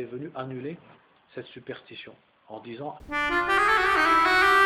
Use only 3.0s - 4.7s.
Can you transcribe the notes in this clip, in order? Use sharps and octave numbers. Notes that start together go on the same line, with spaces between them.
D4
F4
G4
G#4
A4
F#4
G4
D#4
E4
F#4
G4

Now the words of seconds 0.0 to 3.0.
est venu annuler cette superstition en disant